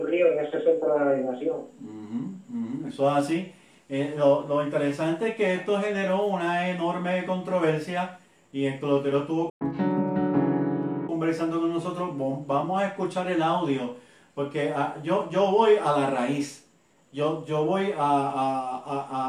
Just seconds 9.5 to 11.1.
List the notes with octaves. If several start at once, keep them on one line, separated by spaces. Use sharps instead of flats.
C#3 E3
D3 F#3
D3 F#3
D3 F#3
C#3 E3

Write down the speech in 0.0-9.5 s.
un río en ese centro de la alineación. Eso es así. Eh, lo, interesante es que esto generó una enorme controversia y esto lo estuvo